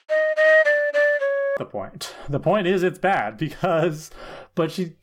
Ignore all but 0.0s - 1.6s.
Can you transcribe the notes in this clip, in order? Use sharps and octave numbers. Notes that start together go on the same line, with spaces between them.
D#5
D#5
D5
D5
C#5